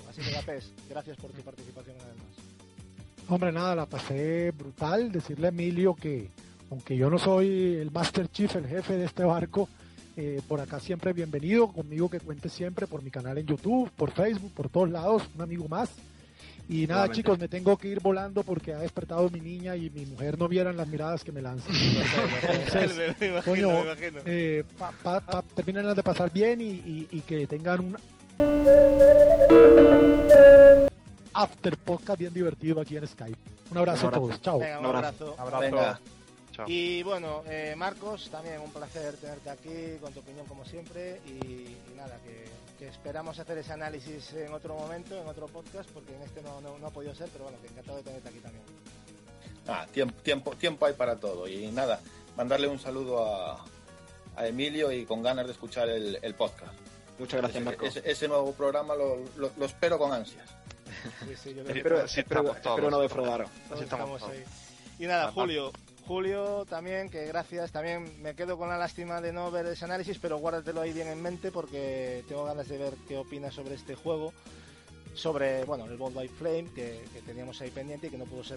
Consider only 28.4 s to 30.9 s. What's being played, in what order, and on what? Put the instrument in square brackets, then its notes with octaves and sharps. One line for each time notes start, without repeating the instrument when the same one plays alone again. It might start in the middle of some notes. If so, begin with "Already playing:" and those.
Already playing: [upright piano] D4
[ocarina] C#5
D5
C#5
C#5
D5
D5
E5
C#5
[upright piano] E4 [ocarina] A#4
[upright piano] D4
D4
D4
[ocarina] D5
[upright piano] C#4 [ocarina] C#5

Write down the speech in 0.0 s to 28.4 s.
Así que Gapes, gracias por tu participación una vez más. Hombre, nada, la pasé brutal. Decirle a Emilio que, aunque yo no soy el Master Chief, el jefe de este barco, eh, por acá siempre bienvenido. Conmigo que cuente siempre por mi canal en YouTube, por Facebook, por todos lados. Un amigo más. Y nada, chicos, me tengo que ir volando porque ha despertado mi niña y mi mujer no vieran las miradas que me lanzan. Entonces, me imagino, coño, me imagino. eh, pa- pa- pa- terminen de pasar bien y, y- y que tengan un